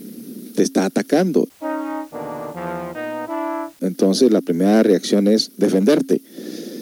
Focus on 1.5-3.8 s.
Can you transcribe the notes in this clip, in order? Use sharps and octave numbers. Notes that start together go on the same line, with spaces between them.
C#4 D#4
E2 B2 D3 D#3 A#3 D4
E2 F3
A#2 B3 D#4
D4 E4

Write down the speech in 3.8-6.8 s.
Entonces la primera reacción es defenderte.